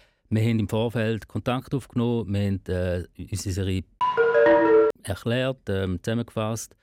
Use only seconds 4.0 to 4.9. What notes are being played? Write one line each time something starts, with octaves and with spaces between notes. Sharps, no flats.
B5
A#4
D5
E4
A4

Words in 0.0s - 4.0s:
wir haben im Vorfeld Kontakt aufgenommen, wir haben äh, unsere